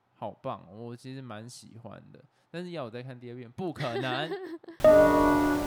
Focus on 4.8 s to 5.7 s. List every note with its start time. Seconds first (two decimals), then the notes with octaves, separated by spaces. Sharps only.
4.84 F#2 C#3 D4 D#5